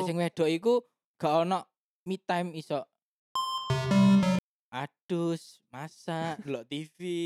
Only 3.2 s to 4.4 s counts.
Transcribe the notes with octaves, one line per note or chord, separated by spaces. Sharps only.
C6
C3
G3
F#3